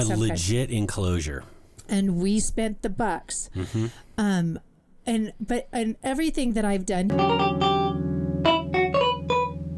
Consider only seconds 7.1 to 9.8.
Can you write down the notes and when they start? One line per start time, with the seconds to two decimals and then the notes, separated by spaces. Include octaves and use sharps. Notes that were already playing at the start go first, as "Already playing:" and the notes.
Already playing: E2 D3 F#3 C#4
7.19 G4
7.30 A#4
7.39 G4
7.61 G4
8.46 E4
8.74 F#4
8.94 C#5
9.01 B4
9.30 B4